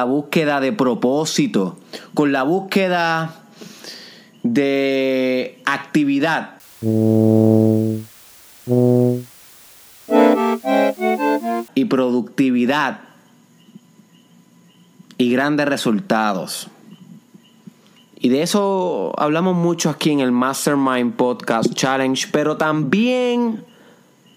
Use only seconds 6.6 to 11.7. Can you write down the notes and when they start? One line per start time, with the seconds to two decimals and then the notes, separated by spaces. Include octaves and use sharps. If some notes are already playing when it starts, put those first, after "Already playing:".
6.84 A2
8.69 B2
10.11 A#3 C4 D4 A4 B4 E5
10.34 A#3 G4 A4 E5
10.66 G#3 C#4 C5 E5 G5
11.00 A3 F#4 F#5
11.18 A3 D4 C5 A5
11.41 A#3 F4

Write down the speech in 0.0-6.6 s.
búsqueda de propósito, con la búsqueda de actividad